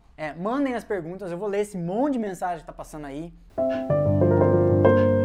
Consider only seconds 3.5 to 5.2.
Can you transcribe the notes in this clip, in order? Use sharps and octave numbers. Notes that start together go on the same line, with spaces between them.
C4 E5
C4
G1 D5
G2
F3 C5
A#4
C4 C5
F3 A#4
G2
A#3 C5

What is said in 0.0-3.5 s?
É, mandem as perguntas, eu vou ler esse monte de mensagem que tá passando aí